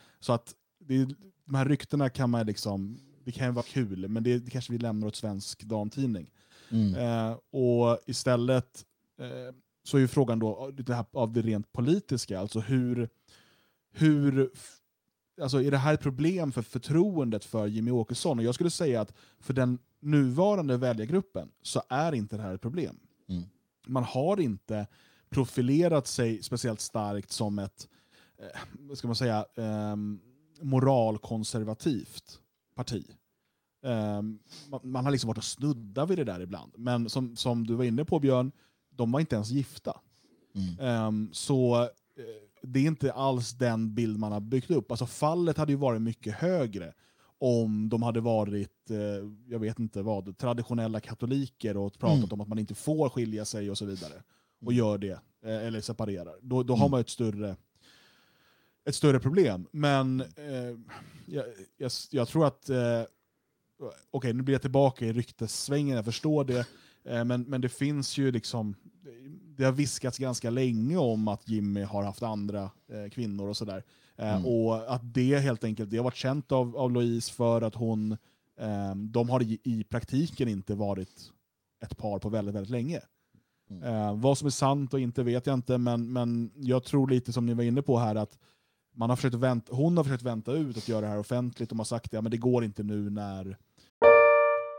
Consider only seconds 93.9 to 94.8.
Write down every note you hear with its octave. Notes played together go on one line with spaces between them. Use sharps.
A#4 D5